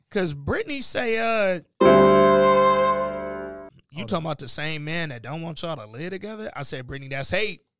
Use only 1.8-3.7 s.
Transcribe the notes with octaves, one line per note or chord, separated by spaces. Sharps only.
D2 G3 C5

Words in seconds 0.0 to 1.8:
Because Brittany say, "Uh,